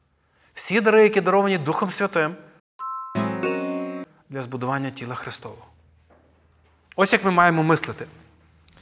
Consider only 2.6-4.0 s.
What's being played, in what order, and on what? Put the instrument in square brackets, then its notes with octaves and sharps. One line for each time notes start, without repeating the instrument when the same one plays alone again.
[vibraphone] C6 E6
[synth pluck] A2 E3 G#3 [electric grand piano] F#3 C4
[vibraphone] C#4 D#5 [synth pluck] F#4 A#4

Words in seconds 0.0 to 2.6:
Всі дари, які даровані Духом Святим